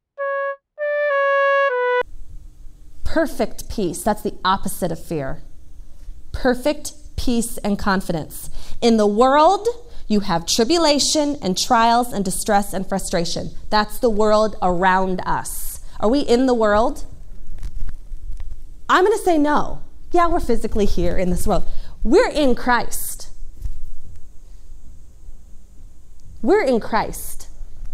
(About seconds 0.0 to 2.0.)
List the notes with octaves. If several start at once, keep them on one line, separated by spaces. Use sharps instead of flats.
C#5
D5
C#5
B4